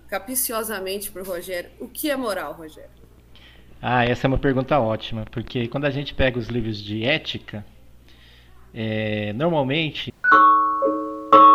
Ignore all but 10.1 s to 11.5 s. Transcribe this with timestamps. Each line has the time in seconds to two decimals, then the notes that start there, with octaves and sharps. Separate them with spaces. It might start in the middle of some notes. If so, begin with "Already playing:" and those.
10.24 F#6
10.31 D#4 A4 C#5 C#6 E6
10.82 D#4 A4 C#5
11.32 D#4 A4 C#5 C#6 E6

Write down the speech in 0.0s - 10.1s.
capiciosamente para o Rogério o que é moral, Rogério? Ah, essa é uma pergunta ótima, porque quando a gente pega os livros de ética, é, normalmente